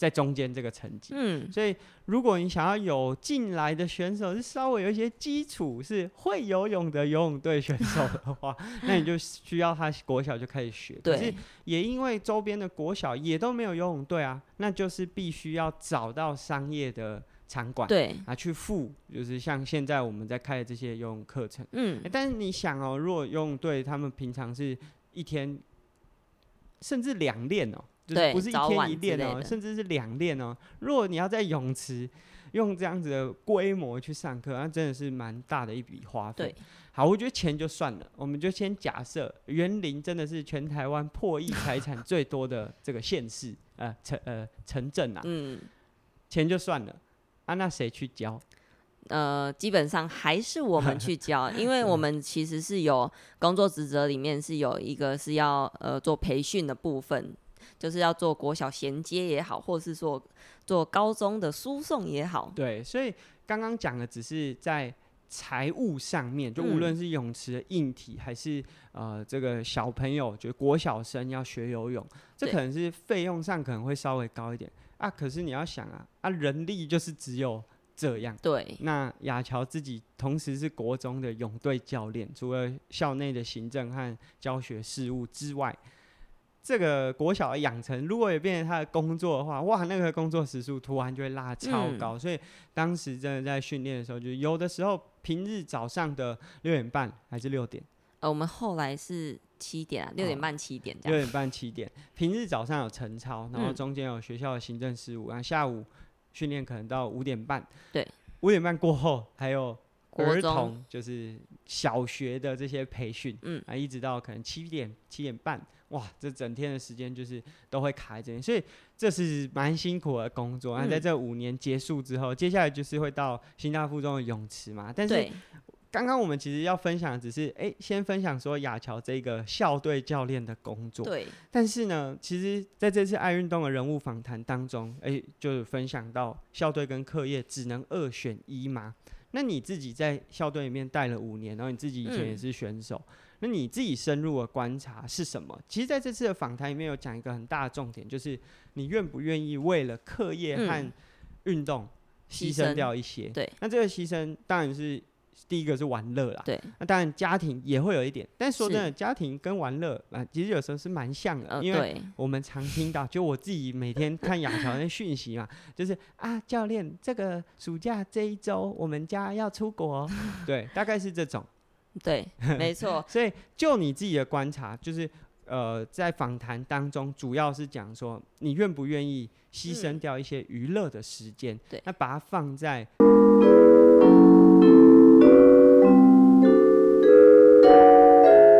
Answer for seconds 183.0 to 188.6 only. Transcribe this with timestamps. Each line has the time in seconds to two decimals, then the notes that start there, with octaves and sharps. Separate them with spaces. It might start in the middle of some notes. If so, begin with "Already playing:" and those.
Already playing: G#3 B3 D4 F4 A#4
183.41 B3 E4 G#4 B4 D5
184.01 F#3 A#3 C#4 E4 A4
184.62 C4 E4 A4
185.21 C#4 F#4 B4 D5
185.82 G3 C4 F4
186.42 D4 F#4 A4 C5
187.03 D#4 G#4 B4
187.63 D4 F4 A#4 C#5 F#5
188.24 F4 G#4 C5 E5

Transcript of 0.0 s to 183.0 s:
在中间这个层级，嗯，所以如果你想要有进来的选手是稍微有一些基础，是会游泳的游泳队选手的话， 那你就需要他国小就开始学。对，可是也因为周边的国小也都没有游泳队啊，那就是必须要找到商业的场馆，对。啊，去付，就是像现在我们在开的这些游泳课程，嗯、欸，但是你想哦，如果游泳队他们平常是一天甚至两练哦。就是不是一天一练哦，甚至是两练哦。如果你要在泳池用这样子的规模去上课，那真的是蛮大的一笔花费。对，好，我觉得钱就算了，我们就先假设园林真的是全台湾破亿财产最多的这个县市呃城呃城镇啊，嗯，钱就算了啊，那谁去交？呃，基本上还是我们去教，因为我们其实是有工作职责里面是有一个是要呃做培训的部分。就是要做国小衔接也好，或是说做高中的输送也好。对，所以刚刚讲的只是在财务上面，就无论是泳池的硬体，还是呃这个小朋友，就国小生要学游泳，这可能是费用上可能会稍微高一点啊。可是你要想啊，啊人力就是只有这样。对。那雅乔自己同时是国中的泳队教练，除了校内的行政和教学事务之外。这个国小的养成，如果也变成他的工作的话，哇，那个工作时数突然就会拉超高。嗯、所以当时真的在训练的时候，就有的时候平日早上的六点半还是六点？呃，我们后来是七点啊，六点半七点这样。六点半七点，平日早上有晨操，然后中间有学校的行政事务，然后下午训练可能到五点半。对，五点半过后还有。儿童就是小学的这些培训，嗯啊，一直到可能七点七点半，哇，这整天的时间就是都会卡在这边，所以这是蛮辛苦的工作。那、嗯、在这五年结束之后，接下来就是会到新大附中的泳池嘛。但是刚刚我们其实要分享的只是，哎、欸，先分享说雅乔这个校队教练的工作。对。但是呢，其实在这次爱运动的人物访谈当中，哎、就是分享到校队跟课业只能二选一吗？那你自己在校队里面带了五年，然后你自己以前也是选手，嗯、那你自己深入的观察是什么？其实在这次的访谈里面有讲一个很大的重点，就是你愿不愿意为了课业和运动牺牲掉一些？对，那这个牺牲当然是。第一个是玩乐啦，对，那当然家庭也会有一点，但说真的，家庭跟玩乐啊，其实有时候是蛮像的，呃，因为我们常听到，就我自己每天看雅乔的讯息嘛， 就是啊，教练，这个暑假这一周我们家要出国，对，大概是这种，对，没错， 所以就你自己的观察，就是呃，在访谈当中，主要是讲说你愿不愿意牺牲掉一些娱乐的时间，对，那把它放在。